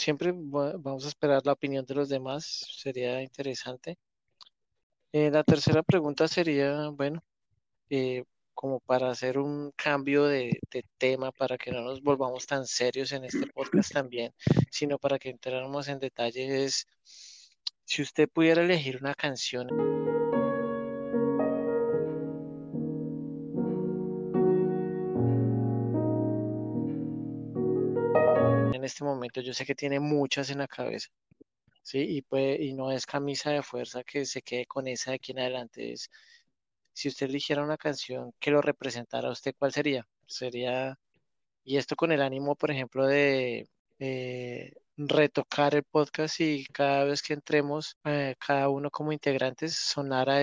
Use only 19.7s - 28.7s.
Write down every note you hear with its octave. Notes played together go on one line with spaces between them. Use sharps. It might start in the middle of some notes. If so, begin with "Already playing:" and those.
Already playing: D#3 A#3 C#4 A#4
G#4
A#4
C#3 A#3 C#4 C#5
C#3 A#3 C#4 A#4
D#5
A#4
A#4
D#3 A#3 C#4 G#4
D#3 A#3 C#4
D#3 F#3 A#3
D#3 F#3 A#3 F#4
A#2 G#3 C#4
A#2 G#3 C#4 D#4
D#3 A#3 C#4
D#3 A#3 C#4 F#4
G#4
A#4
D#5
D#5
A#2 G#3 C#4 C#5